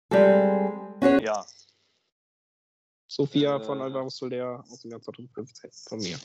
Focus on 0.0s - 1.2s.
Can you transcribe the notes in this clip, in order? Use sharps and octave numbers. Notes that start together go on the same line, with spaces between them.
G3 G#3 C4 G4 A4
C#4 F#4 G#4 C#5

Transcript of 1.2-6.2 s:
Ja. Sophia Äh. von Alvaro Soler aus dem Jahr 2015 von mir.